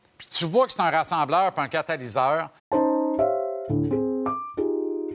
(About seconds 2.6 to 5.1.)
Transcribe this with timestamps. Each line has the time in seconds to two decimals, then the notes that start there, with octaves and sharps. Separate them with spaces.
2.72 C#4 D#4 C5 A5
3.19 G4 C5 C#5 E5 F5
3.70 D2 A2
3.91 C4 G#4
4.26 D6
4.57 D#4 F4 G4 G#4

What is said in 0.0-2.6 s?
Puis tu vois que c'est un rassembleur puis un catalyseur.